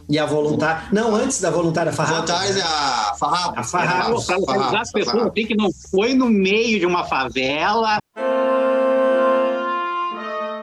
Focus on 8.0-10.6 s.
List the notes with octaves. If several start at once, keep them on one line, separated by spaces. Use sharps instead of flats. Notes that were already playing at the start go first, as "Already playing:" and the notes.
A3 A#3 C4 F4
F4
A3 D#5